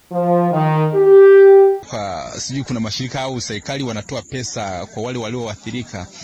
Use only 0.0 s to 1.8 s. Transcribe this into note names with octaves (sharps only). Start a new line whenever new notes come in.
F3
D#3
G4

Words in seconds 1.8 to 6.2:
kwa sijui, kuna mashirika au serikali wanatoa pesa kwa wale walioathirika.